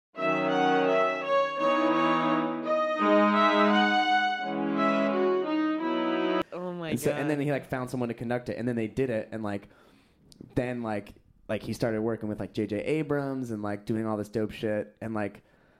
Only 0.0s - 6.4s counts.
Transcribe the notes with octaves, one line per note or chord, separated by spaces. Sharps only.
D#3 F#3 C#4 E5
F#5
E5
C#5
E3 B3 D#4 C#5
C#5
D#5
G#3 D#4
E5
F#5
E3 G#3 C#4
E5
F#4
D#4
F#3 B3 D#4 E4